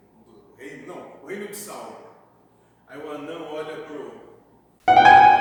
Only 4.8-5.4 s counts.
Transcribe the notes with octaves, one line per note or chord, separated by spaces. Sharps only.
F#5
G5
G#5